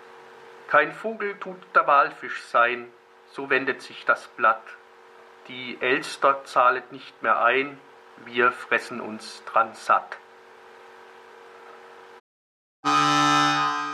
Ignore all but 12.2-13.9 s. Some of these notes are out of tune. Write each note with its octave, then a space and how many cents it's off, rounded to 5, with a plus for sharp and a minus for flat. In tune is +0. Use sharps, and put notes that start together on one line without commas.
D3 +0 G5 +25 D#6 +0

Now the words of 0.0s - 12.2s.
Kein Vogel tut der Walfisch sein, so wendet sich das Blatt. Die Elster zahlet nicht mehr ein, wir fressen uns dran satt.